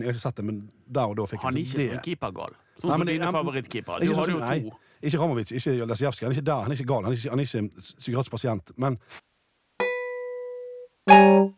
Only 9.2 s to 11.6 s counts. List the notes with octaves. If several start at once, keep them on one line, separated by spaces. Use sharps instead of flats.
B4
G3 C#5 G#5 A#5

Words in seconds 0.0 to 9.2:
Jeg har ikke sett det, men der og da fikk Han ikke jeg ikke det. ikke keepergal. Sånn som dine favorittkeepere. Du sånn hadde jo nei, to. Ikke Ramovic, ikke Lesijevskij. Han er ikke der, han er ikke gal, han er ikke, han er ikke psykiatrisk pasient. Men